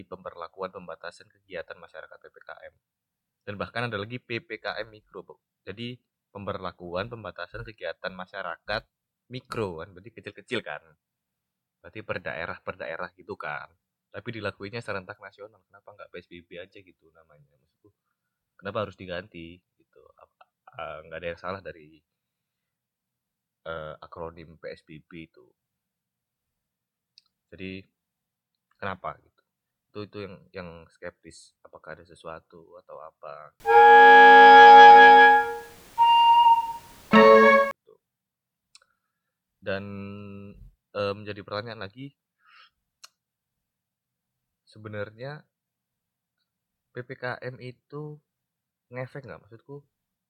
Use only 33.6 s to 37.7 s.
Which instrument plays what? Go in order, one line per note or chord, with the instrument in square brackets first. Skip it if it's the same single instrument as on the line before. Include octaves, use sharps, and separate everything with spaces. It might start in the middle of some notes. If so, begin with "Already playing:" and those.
[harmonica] A#4 G#5
[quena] A#5
[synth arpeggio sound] A3 A#5 [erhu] C#5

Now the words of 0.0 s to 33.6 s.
pemberlakuan pembatasan kegiatan masyarakat PPKM dan bahkan ada lagi PPKM mikro jadi pemberlakuan pembatasan kegiatan masyarakat mikro kan berarti kecil-kecil kan. Berarti per daerah per daerah gitu kan tapi dilakuinya serentak nasional. Kenapa nggak PSBB aja gitu namanya? Maksudku kenapa harus diganti gitu? Nggak ada yang salah dari uh, akronim PSBB itu. Jadi kenapa gitu? Itu itu yang yang skeptis. Apakah ada sesuatu atau apa